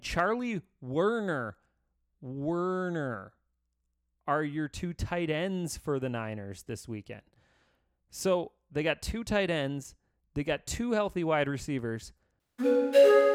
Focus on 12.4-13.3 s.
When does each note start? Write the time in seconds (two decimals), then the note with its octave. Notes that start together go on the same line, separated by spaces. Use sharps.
12.59 B3
12.63 C#4 B4
12.94 C#5
13.04 G#4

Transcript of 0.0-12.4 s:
Charlie Woerner. Woerner are your two tight ends for the Niners this weekend. So they got two tight ends, they got two healthy wide receivers,